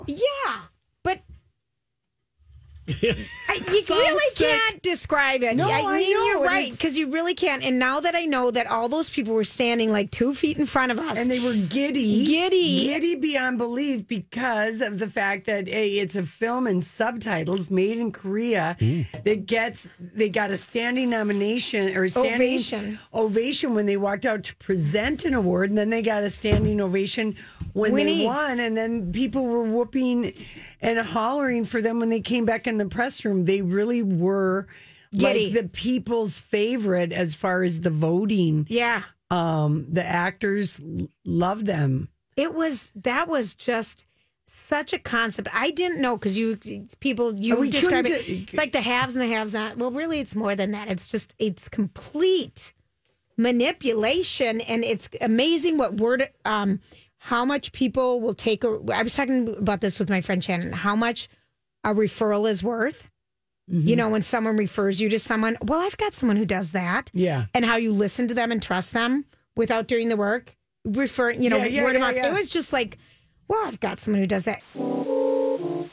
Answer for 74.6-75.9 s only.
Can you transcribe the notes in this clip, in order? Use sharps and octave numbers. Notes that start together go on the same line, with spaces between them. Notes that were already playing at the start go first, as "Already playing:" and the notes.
D#3 G3 B3 C#4
C#4 A4 A#4 C5
D3 E3 F4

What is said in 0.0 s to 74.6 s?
yeah, but. I, you really sick. can't describe it. No, I I mean, know, you're right because you really can't. And now that I know that all those people were standing like two feet in front of us, And they were giddy, Giddy. giddy beyond belief because of the fact that a it's a film in subtitles made in Korea mm. that gets they got a standing nomination or standing Ovation. ovation when they walked out to present an award, and then they got a standing ovation when they won, and then people were whooping and hollering for them when they came back in the press room. They really were. Giddy. Like the people's favorite as far as the voting yeah, um the actors l- love them It was that was just such a concept. I didn't know because you people you describe it it's like the haves and the haves not. Well, really, it's more than that. It's just it's complete manipulation, and it's amazing what word um how much people will take. A, I was talking about this with my friend Shannon. How much a referral is worth. Mm-hmm. You know, when someone refers you to someone, well, I've got someone who does that. Yeah. And how you listen to them and trust them without doing the work. Refer, you know, Yeah, yeah, word of yeah, mouth. yeah. It was just like, well, I've got someone who does that.